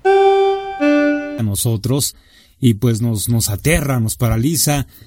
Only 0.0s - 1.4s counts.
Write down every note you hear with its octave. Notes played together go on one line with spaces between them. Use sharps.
G4
D4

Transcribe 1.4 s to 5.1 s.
a nosotros y pues nos, nos aterra, nos paraliza,